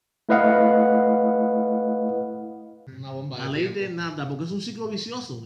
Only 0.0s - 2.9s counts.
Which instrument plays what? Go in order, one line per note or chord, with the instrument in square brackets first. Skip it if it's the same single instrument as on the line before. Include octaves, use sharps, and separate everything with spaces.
[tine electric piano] A3 E4 B4 D#5 F5 F#5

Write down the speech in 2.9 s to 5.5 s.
Una bomba de A ley tiempo. de nada, porque es un ciclo vicioso.